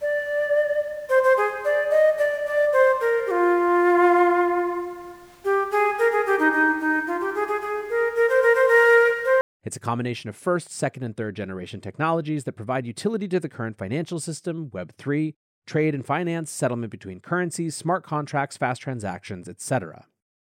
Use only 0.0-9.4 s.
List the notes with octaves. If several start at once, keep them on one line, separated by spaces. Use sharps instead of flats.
D5
C5
C5
G#4
D5
D#5
D5
D5
C5
A#4
G4
F4
G4
G#4
A#4
G#4
G4
D#4
D#4
D#4
F4
G4
G#4
G#4
G#4
A#4
A#4
C5
A#4
C5
A#4
C5